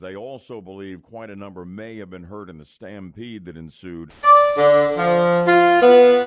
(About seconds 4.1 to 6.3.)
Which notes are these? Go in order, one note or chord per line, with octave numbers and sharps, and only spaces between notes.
D5
D3
F3
F4
B3